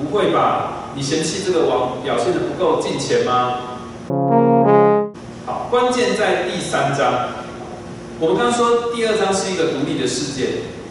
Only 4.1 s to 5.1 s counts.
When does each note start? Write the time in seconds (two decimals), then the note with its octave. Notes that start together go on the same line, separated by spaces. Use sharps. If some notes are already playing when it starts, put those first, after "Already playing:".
Already playing: C#3 F3
4.28 A#3
4.64 G#3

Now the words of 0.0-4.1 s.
不会吧？你嫌弃这个王表现的不够敬虔吗？